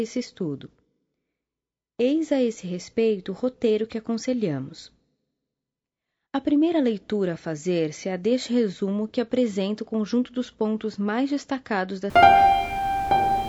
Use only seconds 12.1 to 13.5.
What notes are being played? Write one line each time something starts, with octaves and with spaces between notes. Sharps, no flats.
F5
G5
G5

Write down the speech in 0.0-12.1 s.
esse estudo. Eis a esse respeito o roteiro que aconselhamos. A primeira leitura a fazer-se é a deste resumo que apresenta o conjunto dos pontos mais destacados da